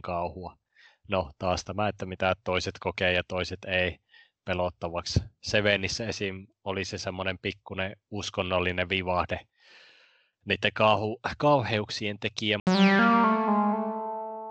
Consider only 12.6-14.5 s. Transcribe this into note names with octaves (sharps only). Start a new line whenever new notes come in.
F#3
G3
A#3
A3
G#3
A3